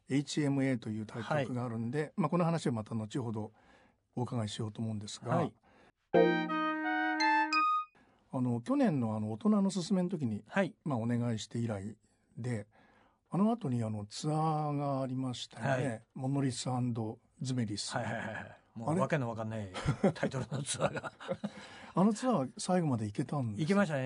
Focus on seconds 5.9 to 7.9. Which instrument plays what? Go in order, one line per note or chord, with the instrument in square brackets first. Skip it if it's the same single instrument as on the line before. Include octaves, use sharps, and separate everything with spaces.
[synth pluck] F3 A#3 [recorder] D#4 [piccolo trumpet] G5
[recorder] D#4 [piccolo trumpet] D#5
[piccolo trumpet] F#5
[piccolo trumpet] A5 [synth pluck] C7
[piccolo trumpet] D#6 [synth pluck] D#7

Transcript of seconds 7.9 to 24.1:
あの去年のあの大人のすすめの時に、はい。まあ、お願いして以来であの後にあのツアーがありましたよね、はい。モノリスズメリス、はいはいはいはい。もうわけのわかんないタイトルのツアーが。あのツアー最後まで行けたんです行きましたね。